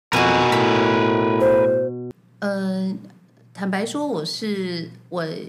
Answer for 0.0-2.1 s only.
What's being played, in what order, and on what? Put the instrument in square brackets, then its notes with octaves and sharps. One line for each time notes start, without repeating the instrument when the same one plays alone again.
[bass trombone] F2 [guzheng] B2 F#4 [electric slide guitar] A#4 B4 G#5
[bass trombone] A2 [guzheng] B5
[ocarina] C5